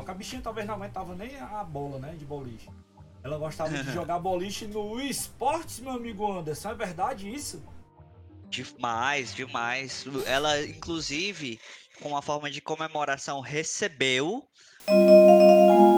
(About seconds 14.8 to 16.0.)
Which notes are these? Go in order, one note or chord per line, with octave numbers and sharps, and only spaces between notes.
G3 C4 F4 D#5
D#5
F5
D#5
F5
G#3 B3 F4 G#5